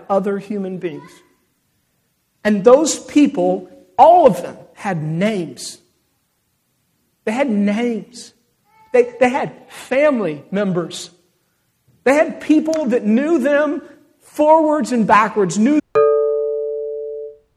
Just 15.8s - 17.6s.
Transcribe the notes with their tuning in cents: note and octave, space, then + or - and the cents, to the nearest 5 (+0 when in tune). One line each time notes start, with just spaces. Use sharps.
A4 +0 D5 -10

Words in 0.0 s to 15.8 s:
other human beings. And those people, all of them, had names. They had names. They, they had family members. They had people that knew them forwards and backwards, knew